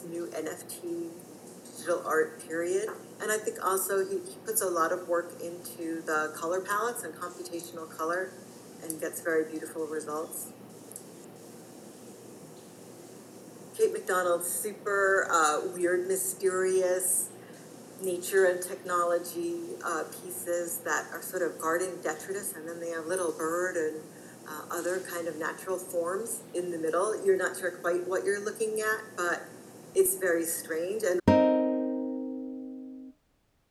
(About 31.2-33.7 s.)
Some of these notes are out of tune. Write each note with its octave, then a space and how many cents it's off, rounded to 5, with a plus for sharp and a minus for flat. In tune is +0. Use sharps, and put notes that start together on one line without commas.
C4 +0 D#4 +0 A#4 +0